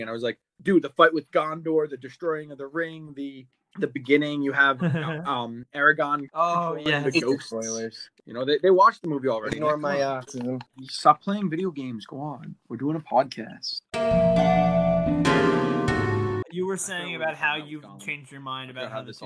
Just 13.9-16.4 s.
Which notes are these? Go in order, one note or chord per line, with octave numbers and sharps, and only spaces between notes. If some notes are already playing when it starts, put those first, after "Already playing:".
A#3 E5
E1 F3
D4 F#5
E3 B3 C4 D4
C#3 F3 A#3 D#4 F4 G4
G#2 F#4 A4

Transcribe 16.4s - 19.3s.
You were saying about how you changed your mind about how how the this Two